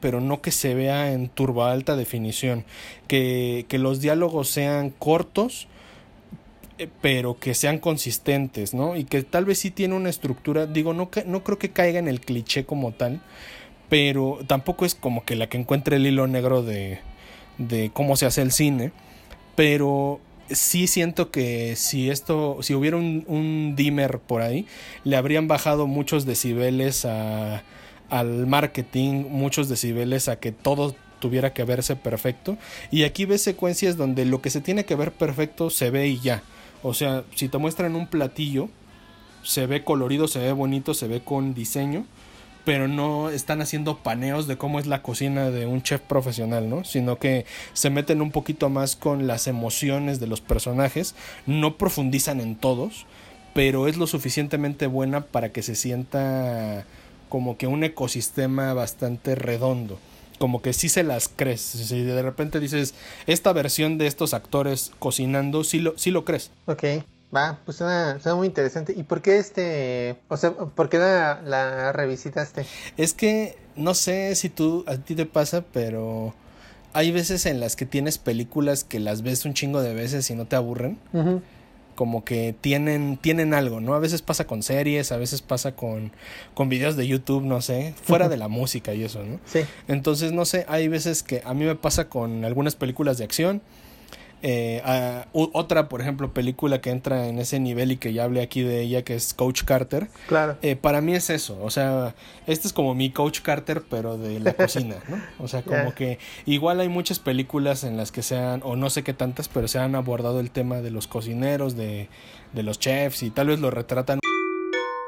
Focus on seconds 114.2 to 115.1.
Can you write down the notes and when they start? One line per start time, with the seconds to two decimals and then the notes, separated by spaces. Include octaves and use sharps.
114.23 E4 F#4 D6 B6 D7
114.73 B4 A#5 C6 A6 C#7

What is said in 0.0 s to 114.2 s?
pero no que se vea en turbo alta definición, que, que los diálogos sean cortos, eh, pero que sean consistentes, ¿no? Y que tal vez sí tiene una estructura, digo, no, no creo que caiga en el cliché como tal, pero tampoco es como que la que encuentre el hilo negro de, de cómo se hace el cine, pero sí siento que si esto, si hubiera un, un dimmer por ahí, le habrían bajado muchos decibeles a, al marketing, muchos decibeles a que todo tuviera que verse perfecto. Y aquí ves secuencias donde lo que se tiene que ver perfecto se ve y ya. O sea, si te muestran un platillo, se ve colorido, se ve bonito, se ve con diseño pero no están haciendo paneos de cómo es la cocina de un chef profesional, ¿no? Sino que se meten un poquito más con las emociones de los personajes, no profundizan en todos, pero es lo suficientemente buena para que se sienta como que un ecosistema bastante redondo. Como que sí se las crees. Si de repente dices, esta versión de estos actores cocinando, sí lo, sí lo crees. Ok. Va, pues suena, muy interesante. ¿Y por qué este, o sea, por qué la, la, revisitaste? Es que no sé si tú, a ti te pasa, pero hay veces en las que tienes películas que las ves un chingo de veces y no te aburren. Como que tienen, tienen algo, ¿no? A veces pasa con series, a veces pasa con, con videos de YouTube, no sé, fuera de la música y eso, ¿no? Sí. Entonces, no sé, hay veces que a mí me pasa con algunas películas de acción eh, otra, por ejemplo, película que entra en ese nivel y que ya hablé aquí de ella, que es Coach Carter. Claro. Eh, para mí es eso. O sea, este es como mi Coach Carter, pero de la cocina, ¿no? O sea, como que igual hay muchas películas en las que se han, o no sé qué tantas, pero se han abordado el tema de los cocineros, de, de los chefs, y tal vez lo retratan